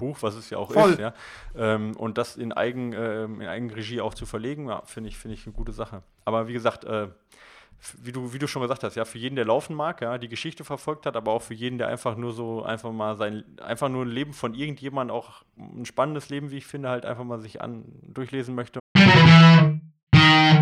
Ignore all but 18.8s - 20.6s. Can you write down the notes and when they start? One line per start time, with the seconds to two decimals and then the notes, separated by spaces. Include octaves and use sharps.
18.97 G3
19.07 F#3
19.16 E3
19.26 E3
20.14 D#3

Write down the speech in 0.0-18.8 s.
Buch, was es ja auch Voll. ist, ja. Ähm, und das in, Eigen, äh, in Eigenregie auch zu verlegen, ja, finde ich, finde ich eine gute Sache. Aber wie gesagt, äh, wie du, wie du schon gesagt hast, ja, für jeden, der laufen mag, ja, die Geschichte verfolgt hat, aber auch für jeden, der einfach nur so, einfach mal sein, einfach nur ein Leben von irgendjemand, auch ein spannendes Leben, wie ich finde, halt einfach mal sich an, durchlesen möchte.